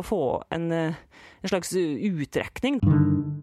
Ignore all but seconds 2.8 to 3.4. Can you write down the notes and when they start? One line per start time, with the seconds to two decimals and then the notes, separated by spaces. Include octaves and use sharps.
2.83 G2
2.86 D#3
2.90 D3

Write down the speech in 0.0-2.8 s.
få en, eh, en slags utrekning